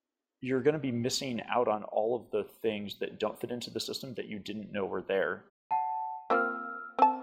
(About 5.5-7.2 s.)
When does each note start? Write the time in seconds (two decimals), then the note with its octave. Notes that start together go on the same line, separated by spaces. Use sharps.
5.71 F#5 A5
6.30 A#3 C4 F4 E6 F6
6.99 C4 A5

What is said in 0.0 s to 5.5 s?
you're going to be missing out on all of the things that don't fit into the system that you didn't know were there.